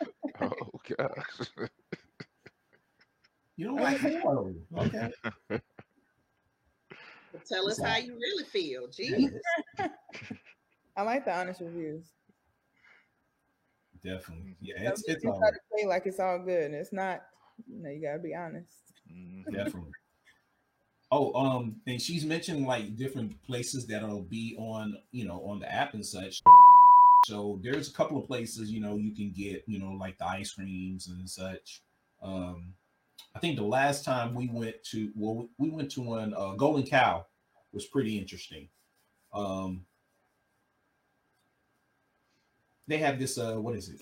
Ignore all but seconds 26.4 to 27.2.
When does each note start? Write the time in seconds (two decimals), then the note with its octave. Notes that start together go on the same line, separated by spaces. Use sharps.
26.46 B5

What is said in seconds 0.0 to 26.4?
oh gosh. You don't like Halo, okay? Tell us how you really feel. Jeez. I like the honest reviews. Definitely. Yeah, it's it's all to play like it's all good, and it's not. You know, you gotta be honest. Mm-hmm. Definitely. Oh, um, and she's mentioned like different places that'll be on, you know, on the app and such.